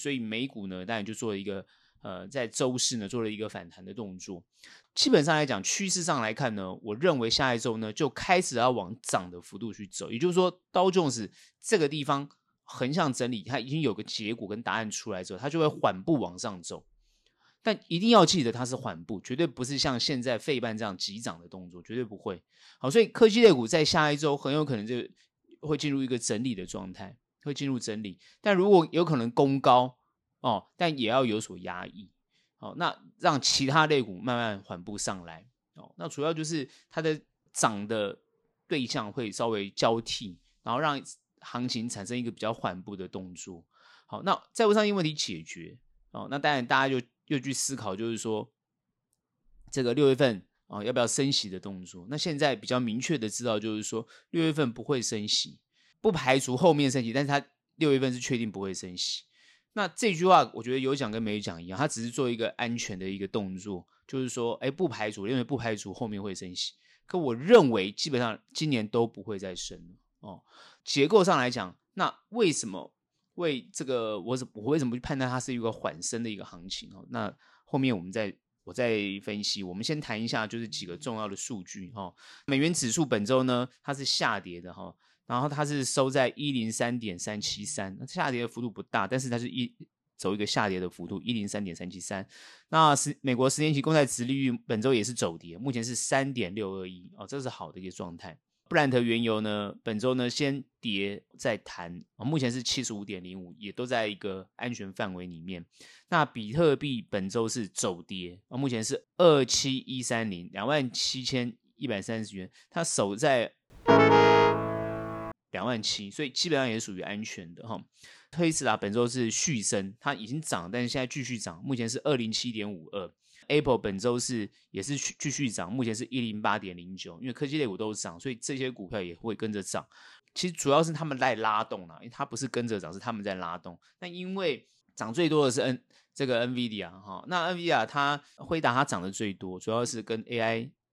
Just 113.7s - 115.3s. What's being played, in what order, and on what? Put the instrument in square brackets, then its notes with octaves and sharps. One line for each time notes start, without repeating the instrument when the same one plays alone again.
[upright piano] A2 E3 G#3 C#4 E4 [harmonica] A#4
[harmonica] A4
G#4 A#4